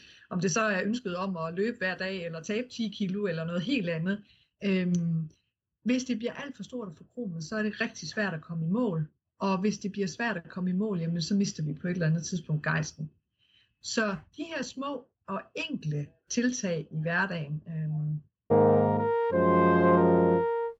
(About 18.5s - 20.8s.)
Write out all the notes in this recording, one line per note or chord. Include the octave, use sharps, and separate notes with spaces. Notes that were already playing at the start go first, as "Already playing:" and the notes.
Already playing: G#2 D#3 A#3 A#4
A#4
F#2 F3 G#3 C5
A#4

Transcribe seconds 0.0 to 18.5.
om det så er ønsket om at løbe hver dag, eller tabe 10 kilo, eller noget helt andet. Øhm, hvis det bliver alt for stort og forkromet, så er det rigtig svært at komme i mål. Og hvis det bliver svært at komme i mål, jamen, så mister vi på et eller andet tidspunkt gejsten. Så de her små og enkle tiltag i hverdagen, øhm,